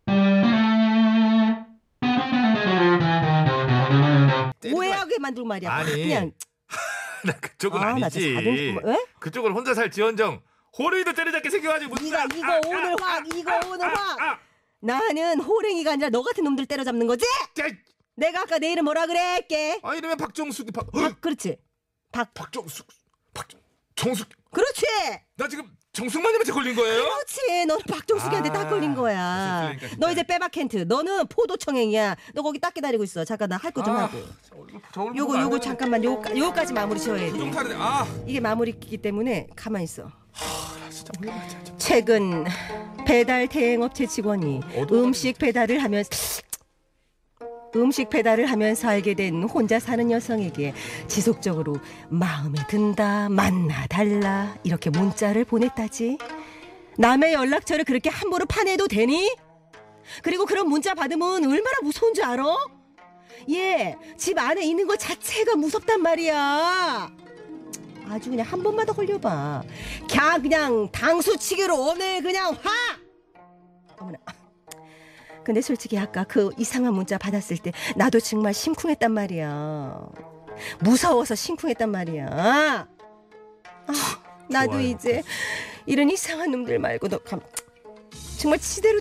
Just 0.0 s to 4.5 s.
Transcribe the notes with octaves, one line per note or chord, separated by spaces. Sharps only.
G3
A#3
A3
B3
C4
B3
A3
G#3
F#3
F3
E3
D#3
C3
B2
C3
C#3
D3
C#3
C3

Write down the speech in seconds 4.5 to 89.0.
때리지 마. 오해하게 만들고 말이야. 아니, 그냥 나 그쪽은 아, 아, 나 니지 진짜 자존심- 왜? 그쪽은 혼자 살 지언정 호레이도 때려잡게 생겨가지고 무슨 네가 아, 이거 아, 오늘 아, 확 아, 이거 아, 오늘 아, 확 아, 나는 호랭이가 아니라 너 같은 놈들 때려잡는 거지? 야, 내가 아까 내 이름 뭐라 그랬게? 아 이러면 박정숙 박박 그렇지. 박 박정숙 박정숙 그렇지. 나 지금 정숙마님한테 걸린 거예요? 그렇지. 너는 박종숙이한테 아, 딱 걸린 거야. 너 이제 빼박 캔트. 너는 포도청행이야. 너 거기 딱 기다리고 있어. 잠깐 나할 거좀 아, 하고. 요거 요거. 잠깐만 요거 요거까지 마무리 지어야 돼. 아 이게 마무리기 때문에 가만 히 있어. 진짜 몰라 진짜 최근 배달 대행업체 직원이 음식 배달을 하면서 음식 배달을 하면서 알게 된 혼자 사는 여성에게 지속적으로 마음에 든다, 만나 달라 이렇게 문자를 보냈다지. 남의 연락처를 그렇게 함부로 파내도 되니? 그리고 그런 문자 받으면 얼마나 무서운 줄 알아? 얘집 안에 있는 것 자체가 무섭단 말이야. 아주 그냥 한 번만 더 걸려봐. 그냥 그냥 당수치기로 오늘 그냥 화. 어머나. 근데 솔직히 아까 그 이상한 문자 받았을 때 나도 정말 심쿵했단 말이야. 무서워서 심쿵했단 말이야. 아, 나도 좋아요. 이제 이런 이상한 놈들 말고 너 감, 정말 지대로